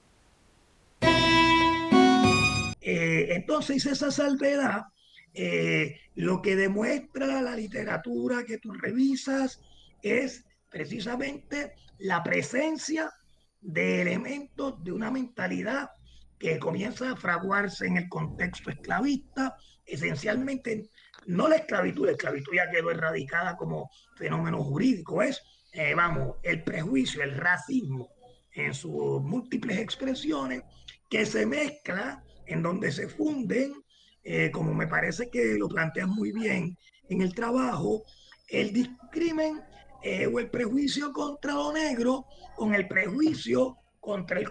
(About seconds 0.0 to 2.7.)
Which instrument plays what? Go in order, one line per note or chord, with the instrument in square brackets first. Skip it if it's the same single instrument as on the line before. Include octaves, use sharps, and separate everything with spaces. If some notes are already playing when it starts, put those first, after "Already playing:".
[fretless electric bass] A#1 F2 B2 [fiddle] E4
[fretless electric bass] A3 C4 [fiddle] F#4
[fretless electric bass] A1 D2 G#2 [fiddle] D#6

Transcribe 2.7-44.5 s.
eh, entonces esa salvedad, eh, lo que demuestra la literatura que tú revisas es precisamente la presencia de elementos de una mentalidad que comienza a fraguarse en el contexto esclavista, esencialmente no la esclavitud, la esclavitud ya quedó erradicada como fenómeno jurídico, es, eh, vamos, el prejuicio, el racismo en sus múltiples expresiones que se mezcla, en donde se funden, eh, como me parece que lo plantean muy bien en el trabajo, el discrimen eh, o el prejuicio contra lo negro con el prejuicio contra el